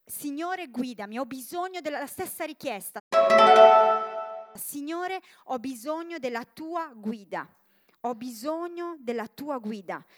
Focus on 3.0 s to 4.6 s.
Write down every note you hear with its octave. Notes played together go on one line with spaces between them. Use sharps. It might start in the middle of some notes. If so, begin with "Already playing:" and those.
C#5 E5
E5
A4
F#5
E5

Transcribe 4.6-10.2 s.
Signore, ho bisogno della tua guida. Ho bisogno della tua guida.